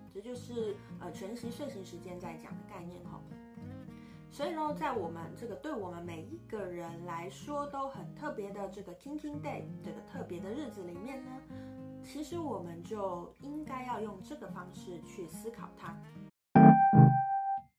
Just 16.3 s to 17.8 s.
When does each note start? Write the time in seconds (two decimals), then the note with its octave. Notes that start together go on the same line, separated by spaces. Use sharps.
16.55 D#3 F#3 A3 C4 G5
16.93 C3 D#3 G#3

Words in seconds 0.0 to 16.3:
这就是呃全息睡醒时间在讲的概念吼。所以呢，在我们这个对我们每一个人来说都很特别的这个 Kin Kin Day 这个特别的日子里面呢，其实我们就应该要用这个方式去思考它。